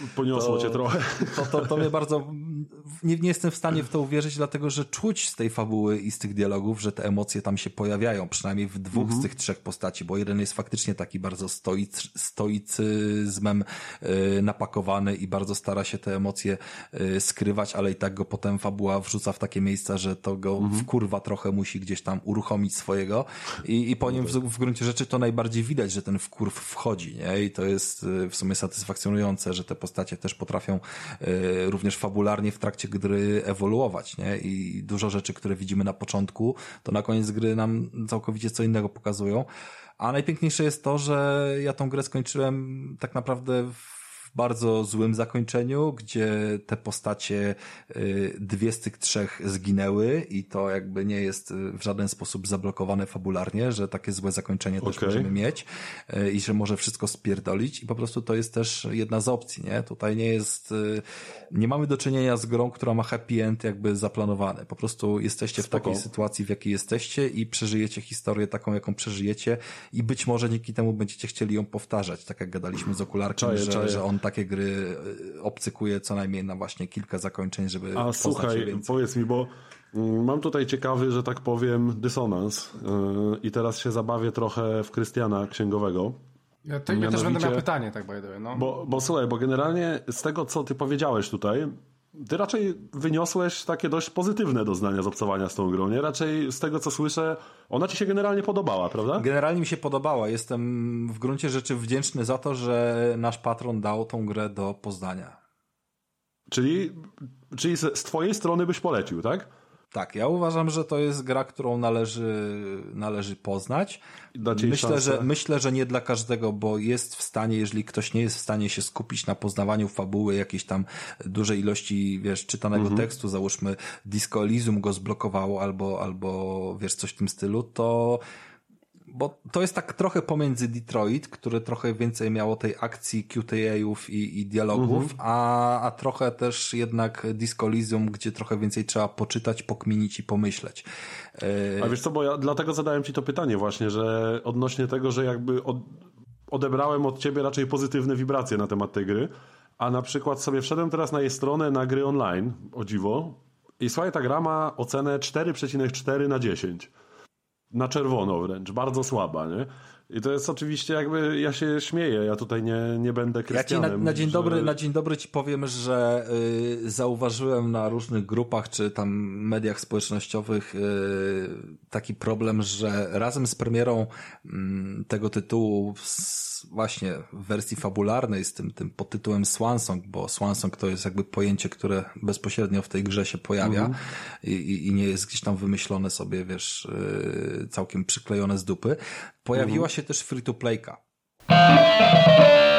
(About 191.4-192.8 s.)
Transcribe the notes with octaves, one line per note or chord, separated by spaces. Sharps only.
E3 F5
D4
E5
A3
E3 F5
E5
E3
D#5
D4 D5
A3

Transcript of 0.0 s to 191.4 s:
Poniosło To- cię trochę. To, to, to mnie bardzo, nie, nie jestem w stanie w to uwierzyć, dlatego że czuć z tej fabuły i z tych dialogów, że te emocje tam się pojawiają, przynajmniej w dwóch Mhm. z tych trzech postaci, bo jeden jest faktycznie taki bardzo stoic, stoicyzmem yy, napakowany i bardzo stara się te emocje yy, skrywać, ale i tak go potem fabuła wrzuca w takie miejsca, że to go Mhm. w kurwa trochę musi gdzieś tam uruchomić swojego i, i po nim w, w gruncie rzeczy to najbardziej widać, że ten wkurw wchodzi, nie? I to jest yy, w sumie satysfakcjonujące, że te postacie też potrafią yy, również fabularnie w trakcie gry ewoluować, nie? I dużo rzeczy, które widzimy na początku, to na koniec gry nam całkowicie co innego pokazują. A najpiękniejsze jest to, że ja tą grę skończyłem tak naprawdę w bardzo złym zakończeniu, gdzie te postacie y, dwie z tych trzech zginęły i to jakby nie jest y, w żaden sposób zablokowane fabularnie, że takie złe zakończenie też Okej. możemy mieć y, i że może wszystko spierdolić i po prostu to jest też jedna z opcji, nie? Tutaj nie jest, nie mamy do czynienia z grą, która ma happy end jakby zaplanowany. Po prostu jesteście w Spoko. takiej sytuacji, w jakiej jesteście i przeżyjecie historię taką, jaką przeżyjecie i być może dzięki temu będziecie chcieli ją powtarzać, tak jak gadaliśmy z okularkiem, Czaję, że, czaję. że on takie gry y, obcykuje co najmniej na właśnie kilka zakończeń, żeby A słuchaj, więcej. powiedz mi, bo mm, mam tutaj ciekawy, że tak powiem, dysonans yy, i teraz się zabawię trochę w Krystiana Księgowego. Ja, te, ja też będę miał pytanie, tak by the way, no. Bo, bo słuchaj, bo generalnie z tego, co ty powiedziałeś tutaj, ty raczej wyniosłeś takie dość pozytywne doznania z obcowania z tą grą, nie? Raczej z tego, co słyszę, ona ci się generalnie podobała, prawda? Generalnie mi się podobała. Jestem w gruncie rzeczy wdzięczny za to, że nasz patron dał tą grę do Poznania. Czyli, czyli z z twojej strony byś polecił, tak? Tak, ja uważam, że to jest gra, którą należy, należy poznać. Myślę, szansę. że, myślę, że nie dla każdego, bo jest w stanie, jeżeli ktoś nie jest w stanie się skupić na poznawaniu fabuły, jakiejś tam dużej ilości, wiesz, czytanego Mhm. tekstu, załóżmy Disco Elysium go zblokowało albo, albo, wiesz, coś w tym stylu, to bo to jest tak trochę pomiędzy Detroit, które trochę więcej miało tej akcji QTA-ów i, i dialogów, Mhm. a, a trochę też jednak Disco Elysium, gdzie trochę więcej trzeba poczytać, pokminić i pomyśleć. E, A wiesz co, bo ja dlatego zadałem ci to pytanie właśnie, że odnośnie tego, że jakby od, odebrałem od ciebie raczej pozytywne wibracje na temat tej gry, a na przykład sobie wszedłem teraz na jej stronę na gry online, o dziwo, i słuchaj, ta gra ma ocenę 4,4 na 10. Na czerwono wręcz, bardzo słaba, nie? I to jest oczywiście jakby, ja się śmieję, ja tutaj nie, nie będę Ja ci Krystianem. na, na dzień że- dobry, na dzień dobry ci powiem, że y, zauważyłem na różnych grupach czy tam mediach społecznościowych y, taki problem, że razem z premierą mm, tego tytułu właśnie w wersji fabularnej z tym, tym podtytułem Swansong, bo Swansong to jest jakby pojęcie, które bezpośrednio w tej grze się pojawia i, i, i nie jest gdzieś tam wymyślone sobie, wiesz, y, całkiem przyklejone z dupy. Pojawiła się też free-to-playka.